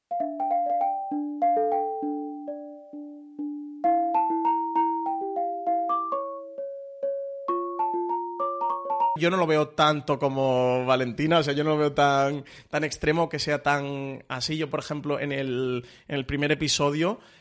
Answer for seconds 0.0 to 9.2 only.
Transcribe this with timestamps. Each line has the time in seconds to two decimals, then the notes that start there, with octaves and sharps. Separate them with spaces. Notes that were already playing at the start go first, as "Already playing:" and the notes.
0.11 F5
0.20 D4 E5
0.40 G5
0.51 F5
0.66 D5 F5
0.81 G5
1.11 D4
1.42 F5
1.57 A4
1.72 G5
2.03 D4
2.48 D5
2.93 D4
3.39 D4
3.84 E4 F5
4.14 A5
4.30 E4
4.45 A#5
4.75 E4 A#5
5.06 G5
5.21 G4
5.36 F5
5.67 E4 F5
5.89 D6
6.12 C#5 C#6
6.58 C#5
7.03 C#5
7.48 F4 C#6
7.79 A5
7.94 F4
8.09 A#5
8.40 C#5 D6
8.61 A#5
8.70 C#6
8.85 C#5 A5
9.00 A#5